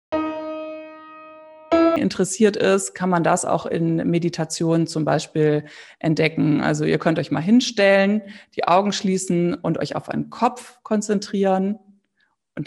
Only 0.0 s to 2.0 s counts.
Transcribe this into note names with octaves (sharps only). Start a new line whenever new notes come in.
D#4
E4